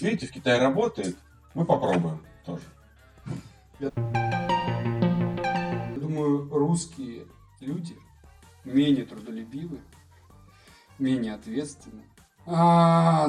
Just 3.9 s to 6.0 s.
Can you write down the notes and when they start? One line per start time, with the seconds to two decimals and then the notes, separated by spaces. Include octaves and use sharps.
3.97 A#2
4.14 A#2 G5
4.32 F3 G5
4.49 F3 A#5
4.67 A#2
4.85 A#2
5.02 F3
5.21 A#2
5.37 F3
5.44 G5
5.55 F3 A5
5.72 A#2